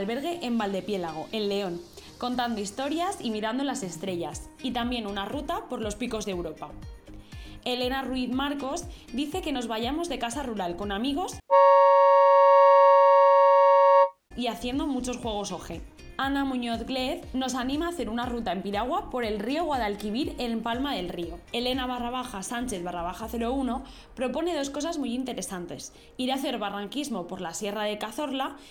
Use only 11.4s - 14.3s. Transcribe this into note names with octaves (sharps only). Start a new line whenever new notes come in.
C#5 A#5